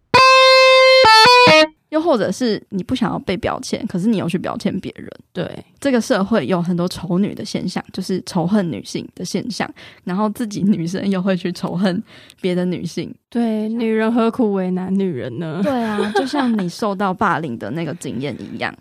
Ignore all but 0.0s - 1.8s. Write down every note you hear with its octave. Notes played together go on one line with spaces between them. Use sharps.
B4
C5
A4
B4
D#4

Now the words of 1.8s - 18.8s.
又或者是你不想要被标签，可是你又去标签别人。对，这个社会有很多丑女的现象，就是仇恨女性的现象，然后自己女生又会去仇恨别的女性。对，女人何苦为难女人呢？对啊，就像你受到霸凌的那个经验一样。